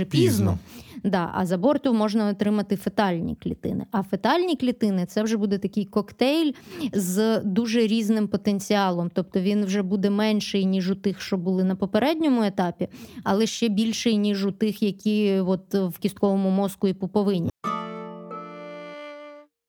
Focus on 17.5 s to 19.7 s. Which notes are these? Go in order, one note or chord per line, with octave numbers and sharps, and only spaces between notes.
F3 A3 A4 D5 D6 D#6
D4 A#4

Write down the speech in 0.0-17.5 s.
пізно. пізно. Да, А з аборту можна отримати фетальні клітини. А фетальні клітини це вже буде такий коктейль з дуже різним потенціалом. Тобто він вже буде менший, ніж у тих, що були на попередньому етапі, але ще більший, ніж у тих, які от в кістковому мозку і пуповині.